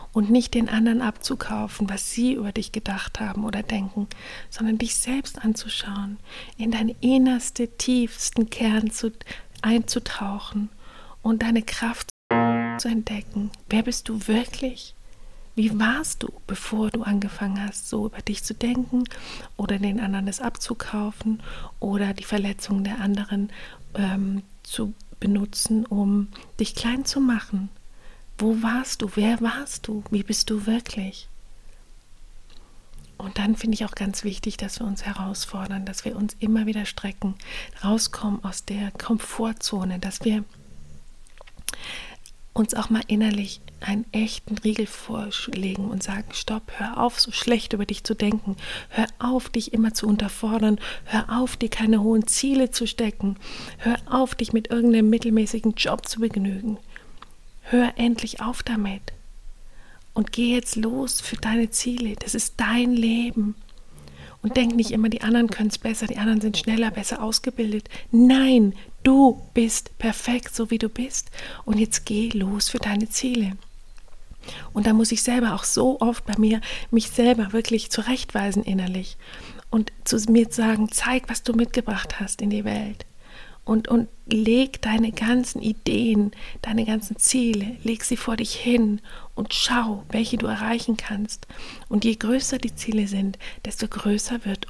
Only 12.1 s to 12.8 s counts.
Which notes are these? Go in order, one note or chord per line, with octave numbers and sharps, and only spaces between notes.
A#2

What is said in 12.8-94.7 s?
zu entdecken. Wer bist du wirklich? Wie warst du, bevor du angefangen hast, so über dich zu denken oder den anderen es abzukaufen oder die Verletzungen der anderen ähm, zu benutzen, um dich klein zu machen? Wo warst du? Wer warst du? Wie bist du wirklich? Und dann finde ich auch ganz wichtig, dass wir uns herausfordern, dass wir uns immer wieder strecken, rauskommen aus der Komfortzone, dass wir uns auch mal innerlich einen echten Riegel vorlegen und sagen, stopp, hör auf, so schlecht über dich zu denken, hör auf, dich immer zu unterfordern, hör auf, dir keine hohen Ziele zu stecken, hör auf, dich mit irgendeinem mittelmäßigen Job zu begnügen, Hör endlich auf damit und geh jetzt los für deine Ziele. Das ist dein Leben. Und denk nicht immer, die anderen können es besser, die anderen sind schneller, besser ausgebildet. Nein, du bist perfekt, so wie du bist. Und jetzt geh los für deine Ziele. Und da muss ich selber auch so oft bei mir mich selber wirklich zurechtweisen innerlich und zu mir sagen, zeig, was du mitgebracht hast in die Welt. Und, und leg deine ganzen Ideen, deine ganzen Ziele, leg sie vor dich hin und schau, welche du erreichen kannst. Und je größer die Ziele sind, desto größer wird